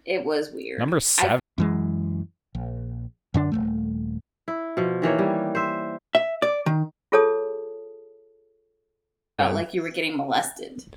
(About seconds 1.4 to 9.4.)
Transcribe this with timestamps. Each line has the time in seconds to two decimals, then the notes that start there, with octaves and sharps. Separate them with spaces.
1.58 F#2 E3 G#3
2.55 A#1
3.34 F#2 D3 D4
3.52 D#1 G#2 A3
4.48 E4
4.77 B2 F3
5.02 D#3 E3 A#3 C#5
5.19 G3
5.55 C5 E5
6.15 E5
6.42 D5
6.66 D#3
7.12 F4 G#4 A4 C#5 A5 D#6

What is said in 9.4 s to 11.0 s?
I felt like you were getting molested.